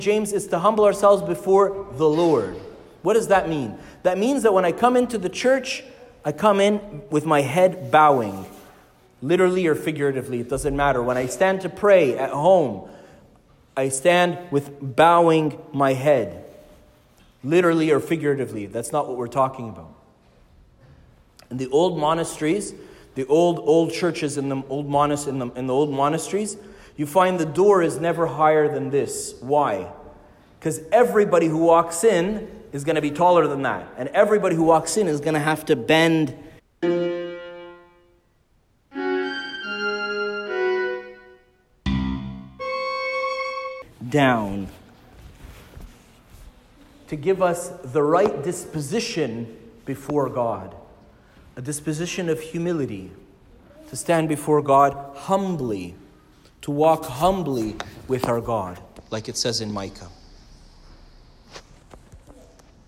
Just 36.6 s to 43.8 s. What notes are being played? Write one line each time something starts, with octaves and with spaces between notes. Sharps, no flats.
F3
C#4 F#4
G6
G#3 G#4 F6
F#4 B4
C2
C5 C#6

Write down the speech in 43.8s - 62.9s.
down to give us the right disposition before God a disposition of humility, to stand before God humbly, to walk humbly with our God, like it says in Micah.